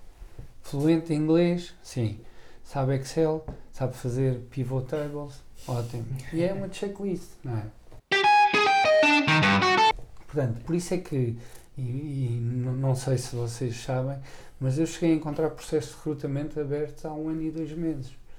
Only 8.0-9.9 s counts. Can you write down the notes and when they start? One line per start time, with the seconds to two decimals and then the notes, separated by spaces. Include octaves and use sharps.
8.12 G4
8.24 G#5
8.54 G#4
8.66 G5
8.85 D#5
9.03 D4
9.28 D#3
9.42 G2
9.62 F#4
9.78 A4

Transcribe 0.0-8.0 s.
Fluente em inglês, sim. Sabe Excel, sabe fazer pivot tables, ótimo. E é uma checklist, não é?